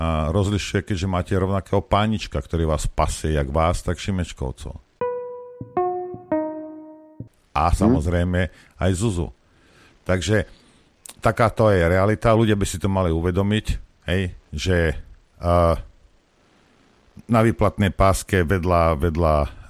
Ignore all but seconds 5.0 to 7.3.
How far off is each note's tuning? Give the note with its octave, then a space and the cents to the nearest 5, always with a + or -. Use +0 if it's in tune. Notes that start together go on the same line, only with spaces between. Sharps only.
B4 -10
F#4 -45
D#4 +0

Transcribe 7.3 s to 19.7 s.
A samozrejme aj Zuzu. Takže takáto je realita. Ľudia by si to mali uvedomiť, hej, že uh, na výplatnej páske vedľa, vedľa uh,